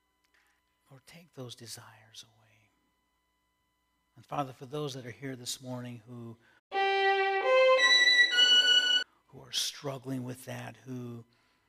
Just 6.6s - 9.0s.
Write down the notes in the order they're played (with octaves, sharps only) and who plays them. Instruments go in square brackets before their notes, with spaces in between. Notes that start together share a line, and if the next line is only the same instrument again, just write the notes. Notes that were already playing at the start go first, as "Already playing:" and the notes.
[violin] G4
C5
B6
F#6